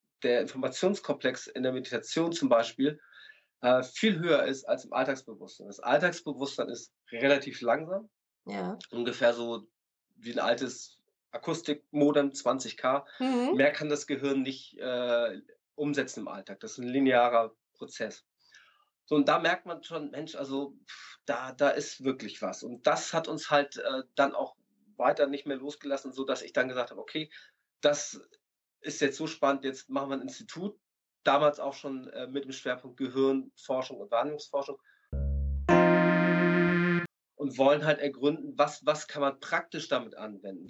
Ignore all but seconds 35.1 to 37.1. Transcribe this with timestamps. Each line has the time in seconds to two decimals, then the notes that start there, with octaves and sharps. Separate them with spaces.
35.13 C#2
35.69 F3 C4 D#4 F4